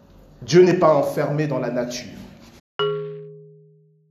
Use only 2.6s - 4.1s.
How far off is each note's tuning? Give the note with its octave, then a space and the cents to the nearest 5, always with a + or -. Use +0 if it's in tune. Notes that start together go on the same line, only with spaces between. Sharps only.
D#3 -5 G#4 +0